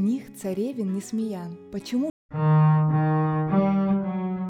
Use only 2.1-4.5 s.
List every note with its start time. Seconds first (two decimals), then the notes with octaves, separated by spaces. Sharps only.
2.34 D#3
2.87 D#3
3.49 G3
4.03 F#3